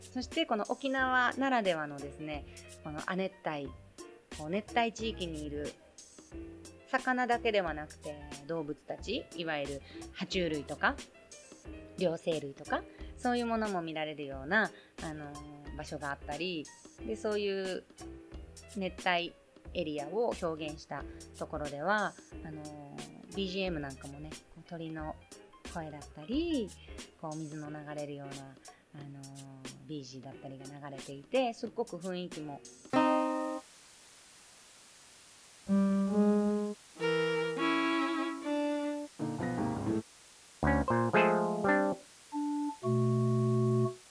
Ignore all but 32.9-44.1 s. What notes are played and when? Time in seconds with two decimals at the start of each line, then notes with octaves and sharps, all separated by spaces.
32.93 C4 D#4
35.68 G3
36.09 G#3
36.98 E3 A#4
37.57 C#4 E4
38.42 D4
39.19 A#2 D3 D#4
39.38 B1 F3 B3 A#6
39.57 D#2 G#2 C3 A#3
39.74 G#1 C#2
39.86 A2 E3 G#3 A3
40.63 D2 C#4
40.88 A#2 C5
41.13 F3 G#3 A3 G#4 A4 C5
41.64 G3 C4 D4
42.33 D4
42.84 B2 A3 F#4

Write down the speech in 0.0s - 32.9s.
そしてこの沖縄ならではのですねこの亜熱帯こう熱帯地域にいる魚だけではなくて動物たちいわゆる爬虫類とか両生類とかそういうものも見られるような、あのー、場所があったりでそういう熱帯エリアを表現したところでは あのー、BGM なんかもね 鳥の声だったりこう水の流れるような、あの、BG だったりが流れていてすっごく雰囲気も